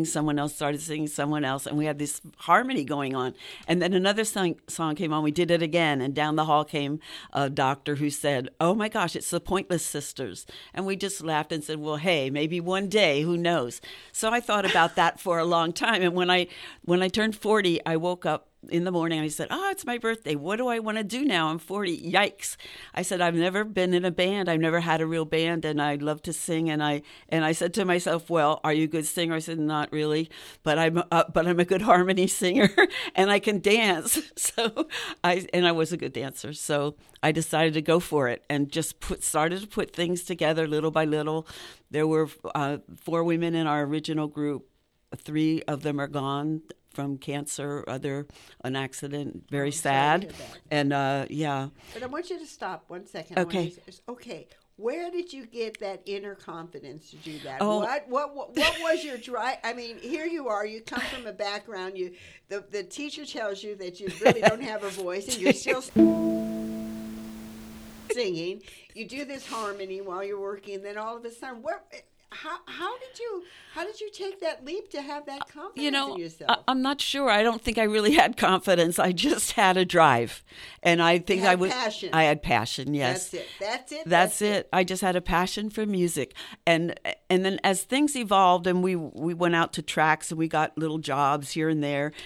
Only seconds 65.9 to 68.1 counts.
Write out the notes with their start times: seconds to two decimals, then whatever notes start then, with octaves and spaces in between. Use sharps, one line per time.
65.96 A3 E4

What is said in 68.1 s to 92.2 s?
singing. You do this harmony while you're working. And then all of a sudden, what? How, how did you how did you take that leap to have that confidence Uh, you know, in I, yourself? I'm not sure. I don't think I really had confidence. I just had a drive, and I think I was. passion. I had passion. Yes, That's it. That's it. That's it. I just had a passion for music, and and then as things evolved, and we we went out to tracks, and we got little jobs here and there.